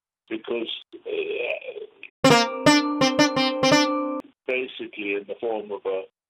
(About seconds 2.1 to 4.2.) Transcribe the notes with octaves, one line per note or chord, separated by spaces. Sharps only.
C4
A#3
D4
C4
D4
C4
C4
D4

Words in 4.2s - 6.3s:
basically in the form of a